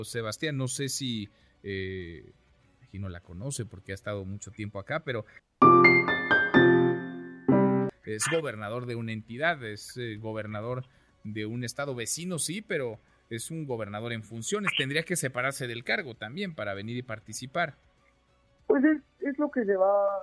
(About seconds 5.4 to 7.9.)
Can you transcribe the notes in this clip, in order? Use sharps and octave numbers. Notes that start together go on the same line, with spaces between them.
C3 F3 D6
C7
A6
G6
C3 F3 A6
C3 G3